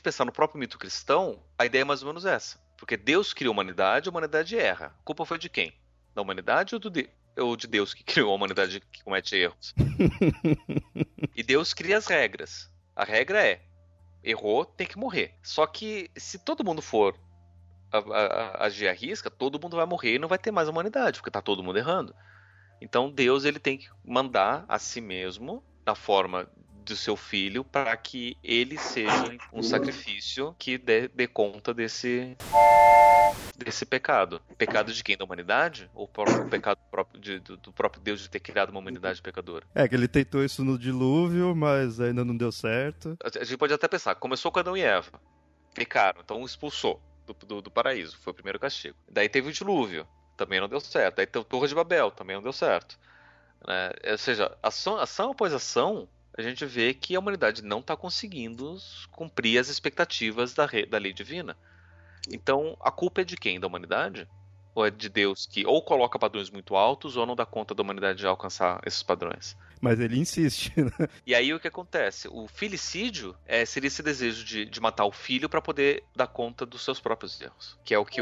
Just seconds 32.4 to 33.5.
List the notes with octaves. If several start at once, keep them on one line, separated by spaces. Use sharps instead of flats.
D5 F5 A5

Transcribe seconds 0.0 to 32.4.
pensar no próprio mito cristão, a ideia é mais ou menos essa. Porque Deus criou a humanidade, a humanidade erra. A culpa foi de quem? Da humanidade ou do, de ou de Deus que criou a humanidade que comete erros? e Deus cria as regras. A regra é: errou, tem que morrer. Só que se todo mundo for agir à risca, todo mundo vai morrer e não vai ter mais humanidade, porque tá todo mundo errando. Então Deus ele tem que mandar a si mesmo, na forma do seu filho para que ele seja um sacrifício que dê, dê, conta desse,